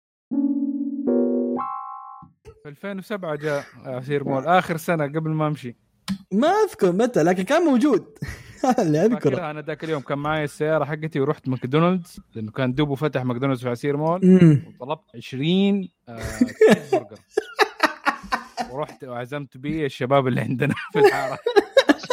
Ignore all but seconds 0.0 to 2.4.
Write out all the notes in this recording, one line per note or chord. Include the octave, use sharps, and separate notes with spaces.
A#3 C#4 D4
B3 F4 G4 A#4 B4 C#5
G5 G#5 C6 C#6 E6